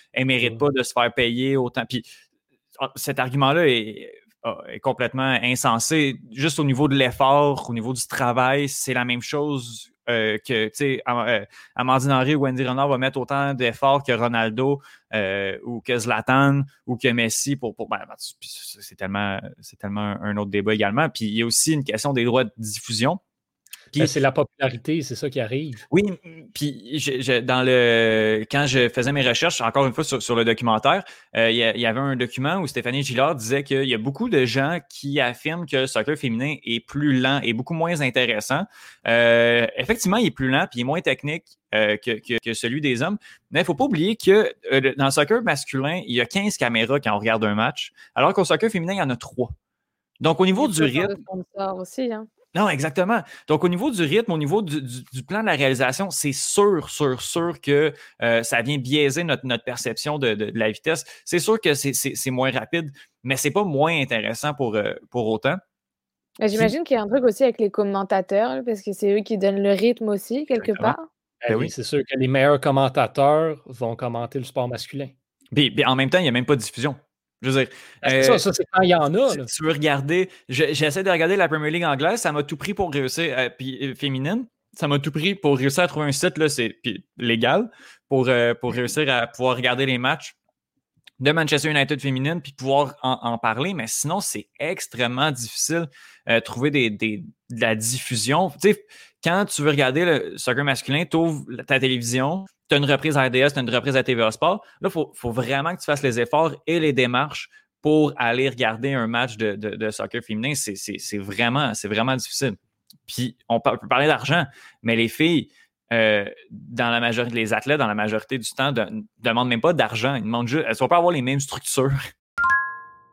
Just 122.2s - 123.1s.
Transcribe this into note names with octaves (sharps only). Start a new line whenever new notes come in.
F6
C6
G#6